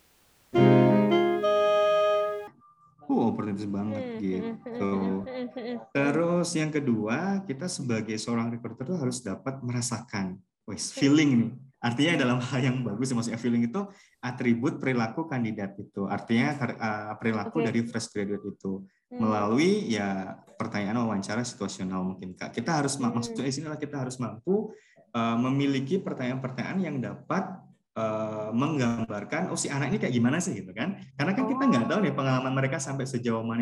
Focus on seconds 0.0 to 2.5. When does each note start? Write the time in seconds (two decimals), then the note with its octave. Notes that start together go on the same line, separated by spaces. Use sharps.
0.55 C3 G#3 D#4 F4
1.11 F4 G#4
1.44 D#5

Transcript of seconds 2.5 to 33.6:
ya. Oh, opportunities banget hmm, gitu. Terus yang kedua, kita sebagai seorang recruiter tuh harus dapat merasakan wes feeling nih. Artinya dalam hal yang bagus, maksudnya feeling itu atribut perilaku kandidat itu. Artinya uh, perilaku okay. dari fresh graduate itu hmm. melalui ya pertanyaan wawancara situasional mungkin kak. Kita harus hmm. maksudnya di sini kita harus mampu uh, memiliki pertanyaan-pertanyaan yang dapat uh, menggambarkan oh si anak ini kayak gimana sih gitu kan? Karena kan kita nggak tahu nih pengalaman mereka sampai sejauh mana.